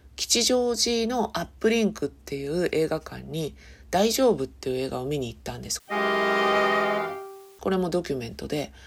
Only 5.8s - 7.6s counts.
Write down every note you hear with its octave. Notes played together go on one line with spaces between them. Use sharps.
F#2 E3 G#3 G4 D#5 F5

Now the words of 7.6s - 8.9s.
これもドキュメントで。